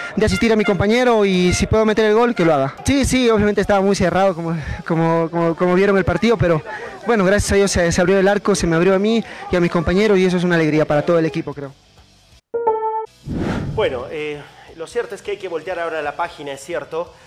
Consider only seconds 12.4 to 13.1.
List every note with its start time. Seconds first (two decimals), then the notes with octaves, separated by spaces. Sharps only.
12.54 A#4
12.67 A4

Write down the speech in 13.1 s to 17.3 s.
Bueno, eh, lo cierto es que hay que voltear ahora la página, es cierto.